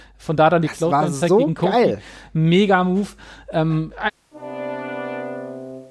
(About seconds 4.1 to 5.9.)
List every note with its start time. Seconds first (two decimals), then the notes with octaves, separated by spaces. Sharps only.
4.33 C3 B3 D4